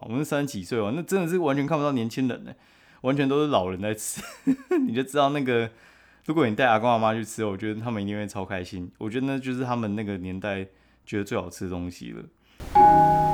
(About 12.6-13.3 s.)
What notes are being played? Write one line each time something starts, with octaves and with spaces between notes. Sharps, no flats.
D#3 F#3 C#4 F#4 G#5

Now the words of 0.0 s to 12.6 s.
我们三十几岁哦，那真的是完全看不到年轻人呢，完全都是老人在吃。你就知道那个，如果你带阿公阿妈去吃，我觉得他们一定会超开心。我觉得那就是他们那个年代觉得最好吃的东西了。